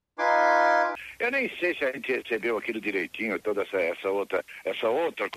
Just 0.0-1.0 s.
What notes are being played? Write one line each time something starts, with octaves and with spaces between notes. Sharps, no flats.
D#4 F4 B4 G#5 C6 D6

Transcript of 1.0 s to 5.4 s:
Eu nem sei se a gente recebeu aquilo direitinho, toda essa, essa outra, essa outra